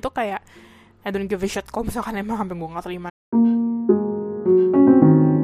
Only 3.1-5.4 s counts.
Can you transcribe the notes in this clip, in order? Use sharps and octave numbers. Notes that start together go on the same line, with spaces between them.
A#3
G#3
F#3
C#4
C4
D#3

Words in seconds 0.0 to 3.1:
tuh kayak I don't give a shit kalau misalkan emang sampai gue gak terima